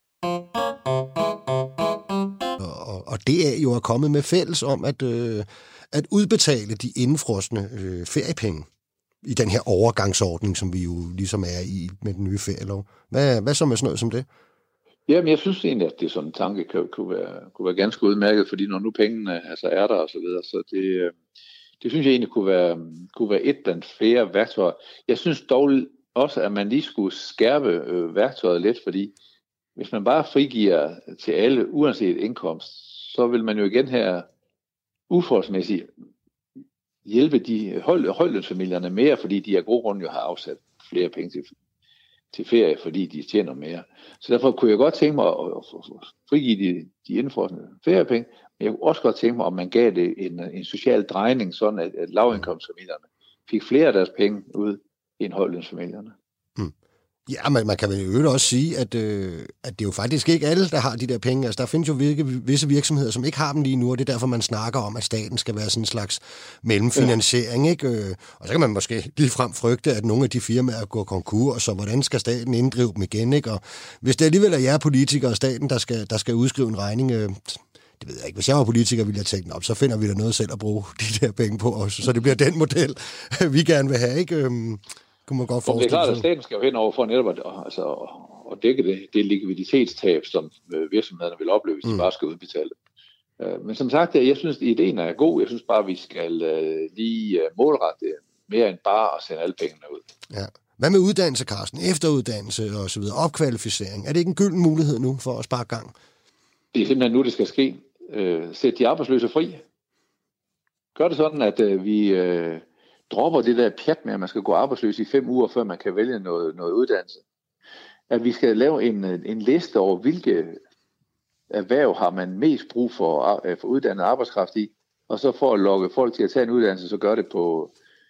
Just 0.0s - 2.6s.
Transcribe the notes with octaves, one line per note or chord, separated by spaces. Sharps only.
F3
A#3 C#4
C3
E3 G#3
C3
E3 G#3
G3
C4 F4